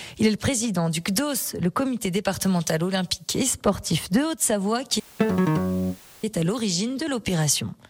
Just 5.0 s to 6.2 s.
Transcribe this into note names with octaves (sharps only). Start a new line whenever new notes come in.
A3
F#2
F#3
D#3
F#2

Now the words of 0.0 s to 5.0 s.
Il est le président du CDOS, le comité départemental olympique et sportif de Haute-Savoie, qui